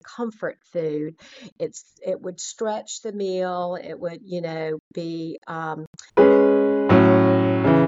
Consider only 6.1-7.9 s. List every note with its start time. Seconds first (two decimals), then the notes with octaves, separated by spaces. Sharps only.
6.17 G#3 C#4 G#4 B4
6.89 A2 F#3 C#4
7.64 C#3 E3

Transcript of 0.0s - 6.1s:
comfort food. It's it would stretch the meal. It would you know be um,